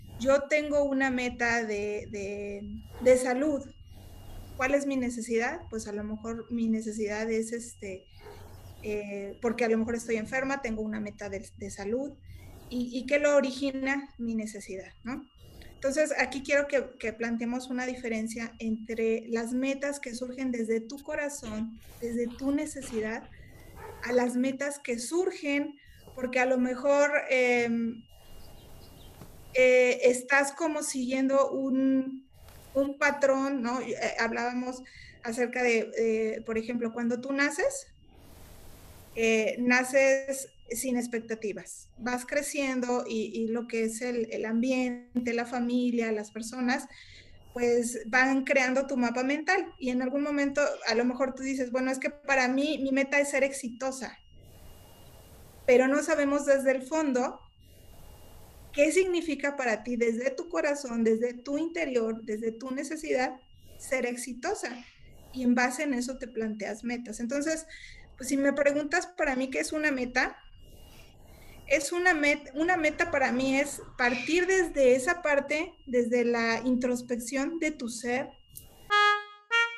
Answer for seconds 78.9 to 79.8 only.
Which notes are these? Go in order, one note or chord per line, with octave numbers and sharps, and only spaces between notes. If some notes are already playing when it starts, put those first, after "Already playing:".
G#4
A#4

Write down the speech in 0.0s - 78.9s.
yo tengo una meta de, salud. ¿Cuál es mi necesidad? Pues a lo mejor mi necesidad es este, eh, porque a lo mejor estoy enferma, tengo una meta de, salud. ¿Y, ¿Y, qué lo origina? Mi necesidad, ¿no? Entonces, aquí quiero que, planteemos una diferencia entre las metas que surgen desde tu corazón, desde tu necesidad, a las metas que surgen porque a lo mejor em, eh, estás como siguiendo un, patrón, ¿no? Eh, hablábamos acerca de, por ejemplo, cuando tú naces, eh, naces sin expectativas. Vas creciendo y, lo que es el, ambiente, la familia, las personas, pues van creando tu mapa mental. Y en algún momento a lo mejor tú dices, bueno, es que para mí mi meta es ser exitosa. Pero no sabemos desde el fondo qué significa para ti desde tu corazón, desde tu interior, desde tu necesidad, ser exitosa. Y en base en eso te planteas metas. Entonces, pues si me preguntas para mí qué es una meta, es una meta, una meta para mí es partir desde esa parte, desde la introspección de tu ser,